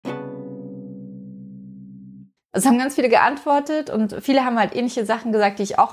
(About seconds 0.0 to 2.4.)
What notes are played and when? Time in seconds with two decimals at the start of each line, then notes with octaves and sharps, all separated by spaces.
0.05 C2 C#3 B3 F#4 A5